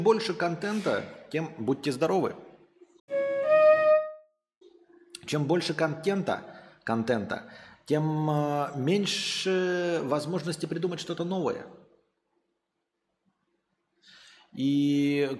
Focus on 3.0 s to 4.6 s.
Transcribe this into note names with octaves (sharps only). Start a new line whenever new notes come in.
C#5
D#5